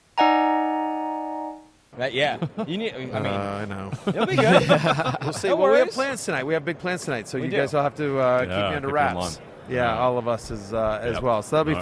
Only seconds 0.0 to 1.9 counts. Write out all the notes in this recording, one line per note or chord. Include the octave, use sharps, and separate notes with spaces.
D#4 D5 D#5 F#5 G#5 A#5